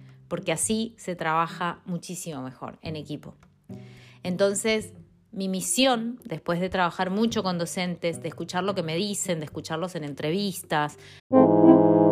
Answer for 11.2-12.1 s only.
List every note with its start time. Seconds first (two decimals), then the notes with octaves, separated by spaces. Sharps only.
11.33 G#2 E3 A3 C4
11.63 C4 E4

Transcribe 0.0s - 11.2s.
porque así se trabaja muchísimo mejor en equipo. Entonces, mi misión, después de trabajar mucho con docentes, de escuchar lo que me dicen, de escucharlos en entrevistas,